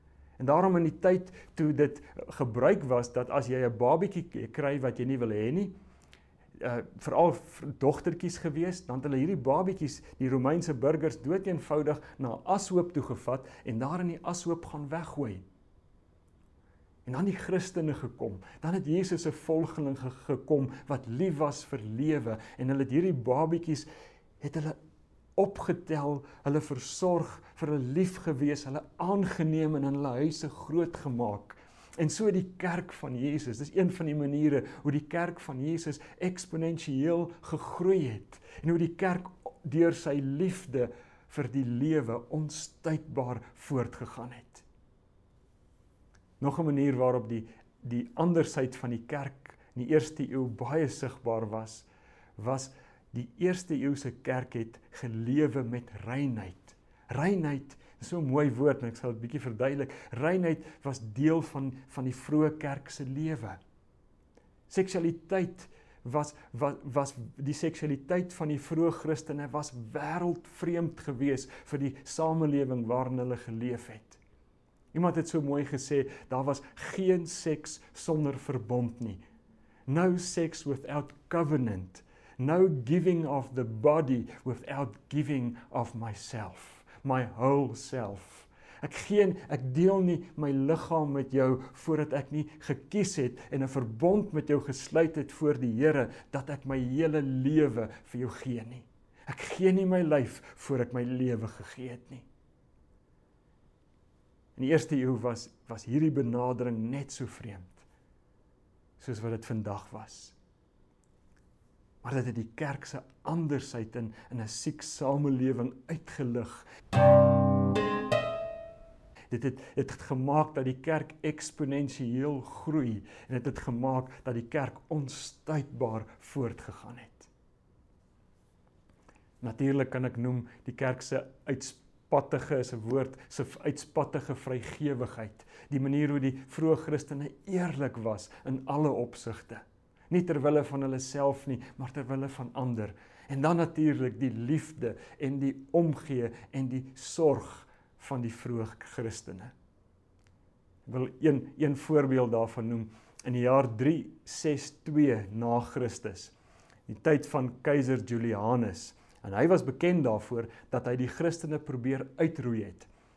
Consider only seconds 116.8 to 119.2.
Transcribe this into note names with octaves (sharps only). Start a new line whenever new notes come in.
G2 C3
G#3 C4
D#5 E5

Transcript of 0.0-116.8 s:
En daarom in die tyd toe dit gebruik was dat as jy 'n babietjie kry wat jy nie wil hê nie, uh veral dogtertjies gewees, dan het hulle hierdie babietjies, die Romeinse burgers dood eenvoudig na ashoop toe gevat en daar in die ashoop gaan weggooi. En dan die Christene gekom. Dan het Jesus se volgelinge gekom wat lief was vir lewe en hulle het hierdie babietjies het hulle opgetel, hulle versorg, vir hulle lief gewees, hulle aangeneem en in hulle huise grootgemaak. En so die kerk van Jesus, dis een van die maniere hoe die kerk van Jesus eksponensieel gegroei het en hoe die kerk deur sy liefde vir die lewe onstuitbaar voortgegaan het. Nog 'n manier waarop die die ander syd van die kerk in die eerste eeu baie sigbaar was, was die eerste eeuse kerk het gelewe met reinheid. Reinheid is so 'n mooi woord en ek sal dit bietjie verduidelik. Reinheid was deel van van die vroeë kerk se lewe. Seksualiteit was was was die seksualiteit van die vroeë Christene was wêreldvreemd geweest vir die samelewing waarin hulle geleef het. Iemand het so mooi gesê, daar was geen seks sonder verbond nie. No sex without covenant. No giving of the body without giving of myself, my whole self. Ek gee ek deel nie my liggaam met jou voordat ek nie gekies het en 'n verbond met jou gesluit het voor die Here dat ek my hele lewe vir jou gee nie. Ek gee nie my lyf voor ek my lewe gegee het nie. In die eerste eeu was was hierdie benadering net so vreemd soos wat dit vandag was. Maar dit het die kerk se andersheid in in 'n siek samelewing uitgelig.